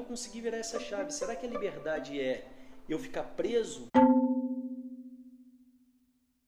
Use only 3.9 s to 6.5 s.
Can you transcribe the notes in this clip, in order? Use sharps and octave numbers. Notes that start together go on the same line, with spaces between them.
B3 C4 C5 A5